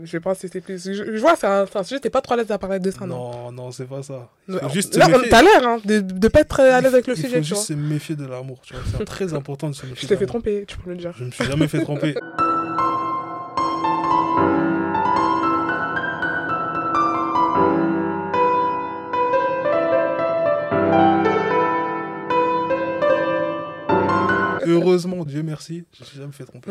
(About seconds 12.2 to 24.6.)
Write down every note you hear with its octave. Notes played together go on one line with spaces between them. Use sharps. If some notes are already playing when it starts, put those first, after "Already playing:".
Already playing: F#6
E6
C6
C6
A5
C6
B5
F#2 E3 G3
A5
B5
C6
E6
F#6
G6
F#6
E6
E6
D6
C6
B5
F#2 E3 G3
B4
B4
C5
D5
E5
C5
E5
D5
G2 E3 G3 E5
G5
F#5
A4
B4
B4
C5
D5
C5
G2 F#3 A5
C6
F#6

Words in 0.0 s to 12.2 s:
Je vais pas insister plus. Je, vois, c'est un, un, sujet, t'es pas trop à l'aise à parler de ça, non? Non, non, c'est pas ça. juste là, t'as l'air hein, de, de pas être à l'aise avec le sujet. Il faut juste se méfier de l'amour, tu vois. C'est très important de se méfier. Je t'ai fait tromper, tu peux le dire. Je me suis jamais fait tromper.